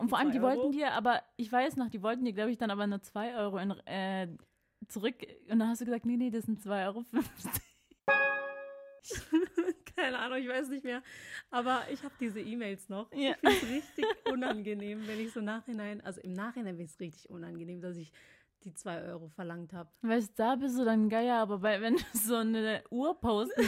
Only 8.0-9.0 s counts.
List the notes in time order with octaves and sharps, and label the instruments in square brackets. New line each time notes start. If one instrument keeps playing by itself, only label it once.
[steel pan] C#5 G#5 D#6